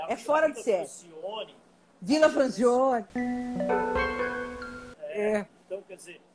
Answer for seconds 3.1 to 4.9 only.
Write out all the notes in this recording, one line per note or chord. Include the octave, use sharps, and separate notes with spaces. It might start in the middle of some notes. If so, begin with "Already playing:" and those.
B3 A6 B6
F#3 D5
G#4 A4 B4 C5 F#5
C2 C5 C6 C#6
B4 C#6 G6 G#6
F6